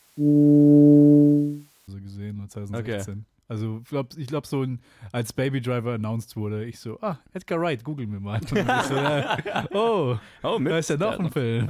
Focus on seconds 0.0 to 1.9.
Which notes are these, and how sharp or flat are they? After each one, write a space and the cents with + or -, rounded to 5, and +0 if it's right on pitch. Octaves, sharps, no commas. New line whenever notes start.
D3 -5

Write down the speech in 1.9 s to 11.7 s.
so gesehen oder 2016. Also ich glaube, glaub, so ein, als Baby Driver announced wurde, ich so, ah, Edgar Wright, googeln wir mal. So, ja, oh, Oh, da ist ja noch ein Film.